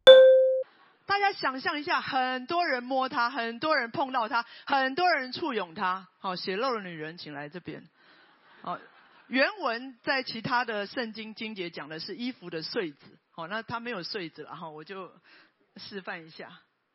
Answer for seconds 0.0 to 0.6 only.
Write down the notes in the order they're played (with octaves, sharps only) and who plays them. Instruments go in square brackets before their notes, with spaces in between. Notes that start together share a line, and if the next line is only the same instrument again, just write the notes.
[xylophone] C5